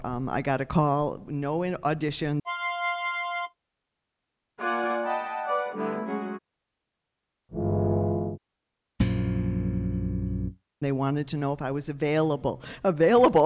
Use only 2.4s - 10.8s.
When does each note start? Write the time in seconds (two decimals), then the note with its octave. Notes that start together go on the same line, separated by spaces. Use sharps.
2.47 F5 C6
4.61 A#3 F4 D5 F#5 G#5
5.04 D#5 F#5 G5 A5 B5
5.44 B4 D5 F#5
5.74 D3 G3 A3 B3 E4
6.06 F#3 G#3 C#4 F#4 G#4
7.53 G1 E3 G#3 F4
9.00 A#1 F#2 A#2 F3